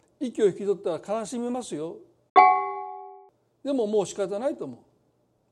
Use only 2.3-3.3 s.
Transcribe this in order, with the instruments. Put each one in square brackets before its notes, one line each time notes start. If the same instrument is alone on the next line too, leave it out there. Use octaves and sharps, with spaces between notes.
[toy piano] G4 F#5 G#5